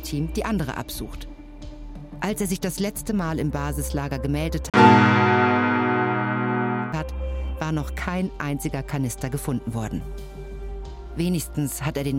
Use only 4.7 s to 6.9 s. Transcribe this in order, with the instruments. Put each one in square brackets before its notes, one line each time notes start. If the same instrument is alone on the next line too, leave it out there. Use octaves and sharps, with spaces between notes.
[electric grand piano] G#2 B2 A#4 A5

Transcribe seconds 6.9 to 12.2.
hat, war noch kein einziger Kanister gefunden worden. Wenigstens hat er den